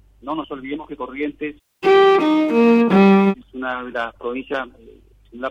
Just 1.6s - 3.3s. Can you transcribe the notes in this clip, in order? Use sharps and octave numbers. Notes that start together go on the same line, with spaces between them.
G4
D#4
A#3
G3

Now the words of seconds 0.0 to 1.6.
no nos olvidemos que Corrientes